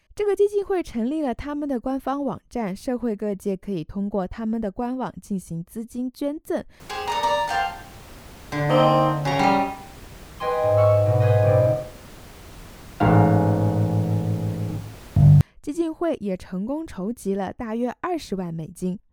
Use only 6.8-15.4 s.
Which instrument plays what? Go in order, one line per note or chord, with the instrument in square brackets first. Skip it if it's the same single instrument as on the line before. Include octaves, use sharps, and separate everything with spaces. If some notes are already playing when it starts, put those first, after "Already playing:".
[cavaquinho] G4 G#4 C5
A4 D5 A#5
D5 A#5
C5 F5 G5 A5
[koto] D3
[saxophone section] A#3 C4 D#4
[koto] C#3 A#5 [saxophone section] F#3 C#4
[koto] G3 D#5
[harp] B4 D#5 G5 G#5 C6
G#2
F#5 C#6 E6 F6
G#2 B2
G#4 B4 C5 D#5
F#1 B2 C4 D5
[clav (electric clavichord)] A1 G#2 F5
[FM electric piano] G1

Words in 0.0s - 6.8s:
这个基金会成立了他们的官方网站，社会各界可以通过他们的官网进行资金捐赠。